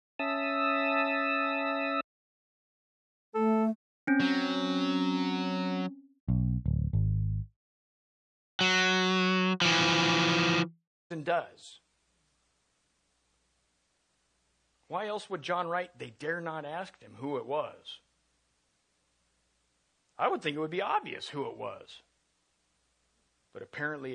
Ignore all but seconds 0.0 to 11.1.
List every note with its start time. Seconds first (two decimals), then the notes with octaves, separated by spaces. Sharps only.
0.19 C#4 E5 A5 D#6 E6
3.35 A3 A4
4.07 C4 C#4
4.20 F#3
6.28 B1
6.66 D1
6.93 G#1
8.61 F#3
9.61 E3 F3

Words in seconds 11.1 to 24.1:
and does. Why else would John write, they dare not ask him who it was? I would think it would be obvious who it was. But apparently